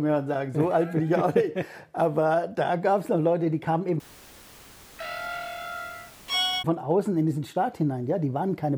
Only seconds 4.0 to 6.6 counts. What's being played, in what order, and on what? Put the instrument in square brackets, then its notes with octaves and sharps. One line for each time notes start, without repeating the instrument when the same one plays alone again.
[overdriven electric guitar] E5 F5
[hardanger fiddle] F#5 C#6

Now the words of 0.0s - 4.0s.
mir und sagen. So alt bin ich auch nicht. Aber da gab es noch Leute, die kamen eben